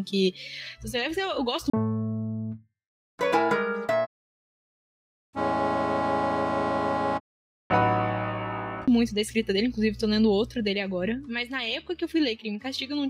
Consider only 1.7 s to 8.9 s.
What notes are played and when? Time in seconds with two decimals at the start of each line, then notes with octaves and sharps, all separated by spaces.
1.73 A2 A3
3.19 F#2 B4 C#5
3.32 A2 E4 A#4 G#5
3.51 G3 G#3 A#4
3.89 A#2 E5
5.36 E2 A2 G#3 C#4
7.70 A1 F#3 D#4 B4 F#5 B5